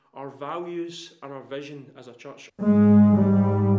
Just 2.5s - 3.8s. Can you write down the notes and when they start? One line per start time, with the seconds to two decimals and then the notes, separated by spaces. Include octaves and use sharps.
2.62 G#2 G#3
3.17 G3